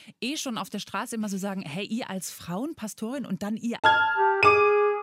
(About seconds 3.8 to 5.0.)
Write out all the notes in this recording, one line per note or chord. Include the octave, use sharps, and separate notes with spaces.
A5 F6 G#6
G4
G#4 D6 D#7